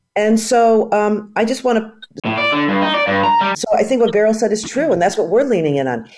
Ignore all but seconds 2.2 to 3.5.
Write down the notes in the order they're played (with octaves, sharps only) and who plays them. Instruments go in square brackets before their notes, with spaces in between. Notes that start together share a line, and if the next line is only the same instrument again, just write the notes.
[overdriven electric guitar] A2
D5
D3
G2
D#4
D5
G2
A#5
G3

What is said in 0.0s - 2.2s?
And so um, I just want to.